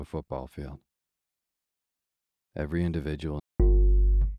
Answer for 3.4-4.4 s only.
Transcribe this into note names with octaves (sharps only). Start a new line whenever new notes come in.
G1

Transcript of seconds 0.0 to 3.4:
a football field. Every individual